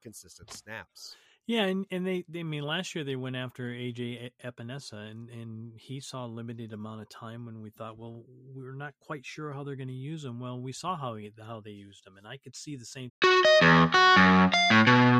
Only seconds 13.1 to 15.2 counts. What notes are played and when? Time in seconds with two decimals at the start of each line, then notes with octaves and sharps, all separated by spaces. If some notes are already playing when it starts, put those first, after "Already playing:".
13.24 F#4
13.45 D#5
13.61 E2
13.94 F#4
14.16 F#2
14.54 F5
14.70 A2
14.87 B2